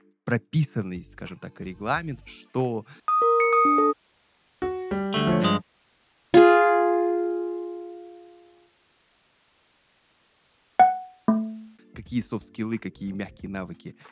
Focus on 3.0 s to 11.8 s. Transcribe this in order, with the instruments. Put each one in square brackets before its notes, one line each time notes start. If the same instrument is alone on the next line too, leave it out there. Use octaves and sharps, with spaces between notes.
[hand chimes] D#6
A#4
C#7
D#6
D4
A4
[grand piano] F#4
G3
[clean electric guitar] D2 A3
[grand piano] F3 C#5
[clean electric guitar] G2 G#3
[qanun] F4 G#4
[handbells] F#5
A3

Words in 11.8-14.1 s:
какие софт-скиллы, какие мягкие навыки